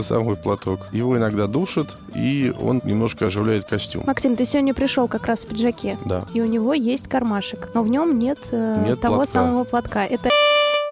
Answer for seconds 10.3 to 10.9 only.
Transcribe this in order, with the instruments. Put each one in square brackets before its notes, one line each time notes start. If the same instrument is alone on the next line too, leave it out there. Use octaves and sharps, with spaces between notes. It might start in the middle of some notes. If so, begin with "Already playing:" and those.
Already playing: [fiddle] D5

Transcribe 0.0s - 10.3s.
самый платок. Его иногда душат, и он немножко оживляет костюм. Максим, ты сегодня пришел как раз в пиджаке. Да. И у него есть кармашек, но в нем нет, э, нет того платка. самого платка. Это